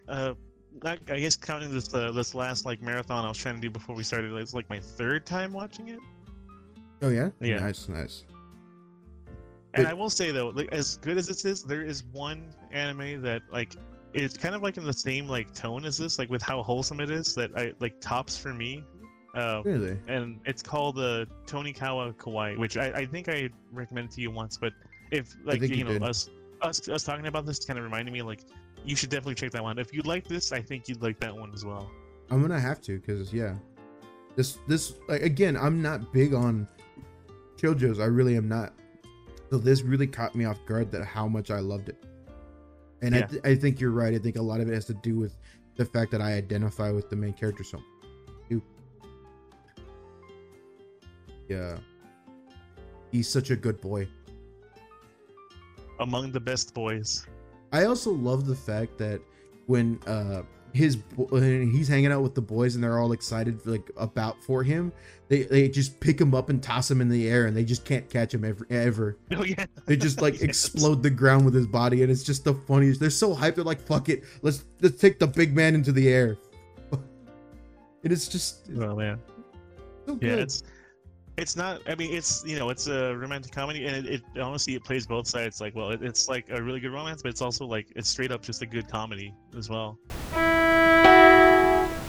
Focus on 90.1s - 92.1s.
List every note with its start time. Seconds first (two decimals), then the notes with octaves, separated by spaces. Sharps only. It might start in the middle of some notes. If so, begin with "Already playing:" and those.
90.35 E4
91.04 F#4 G#4 E5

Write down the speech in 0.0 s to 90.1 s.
Uh, I, I guess counting this uh, this last like marathon I was trying to do before we started, it's like my third time watching it. Oh yeah, Yeah. nice, nice. And But- I will say though, like as good as this is, there is one anime that like it's kind of like in the same like tone as this, like with how wholesome it is, that I like tops for me. Uh, Really? and it's called the uh, Tonikaku Kawaii, which I, I think I recommended to you once. But if like you you know did. us us us talking about this kind of reminded me like you should definitely check that one. If you like this, I think you'd like that one as well. I'm gonna have to because yeah, this this like again, I'm not big on shoujos. I really am not. So this really caught me off guard that how much I loved it. And I, th- I think you're right. I think a lot of it has to do with the fact that I identify with the main character so. Yeah. He's such a good boy. Among the best boys. I also love the fact that when uh his when he's hanging out with the boys and they're all excited like about for him, they they just pick him up and toss him in the air and they just can't catch him ever ever. Oh yeah. They just like Yes. explode the ground with his body and it's just the funniest. They're so hyped. They're like, "Fuck it, let's let's take the big man into the air." And it's just Oh man. so Yeah, good. it's it's not. I mean, it's you know, it's a romantic comedy, and it, it honestly it plays both sides. Like, well, it, it's like a really good romance, but it's also like it's straight up just a good comedy as well.